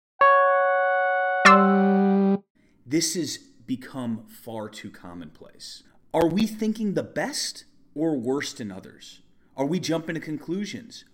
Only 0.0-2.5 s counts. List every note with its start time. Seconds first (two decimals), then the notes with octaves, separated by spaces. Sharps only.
0.21 C#5 F#5
1.45 G3 D5 C6 E6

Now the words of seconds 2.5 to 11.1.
This has become far too commonplace. Are we thinking the best or worst in others? Are we jumping to conclusions?